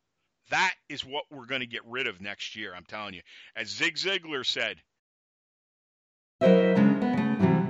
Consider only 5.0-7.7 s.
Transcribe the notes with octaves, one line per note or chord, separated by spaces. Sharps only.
F#3 E4 A#4 C5 D#5 E5
C#3 G#3 D4 A#5
B3
C#3 A3
C3 E3 F#3 G3 E4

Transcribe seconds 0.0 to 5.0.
That is what we're going to get rid of next year, I'm telling you. As Zig Ziglar said,